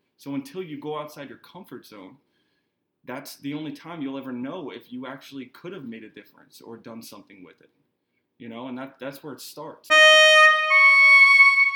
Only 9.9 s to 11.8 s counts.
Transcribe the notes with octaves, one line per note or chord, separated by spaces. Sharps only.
D#5
C#6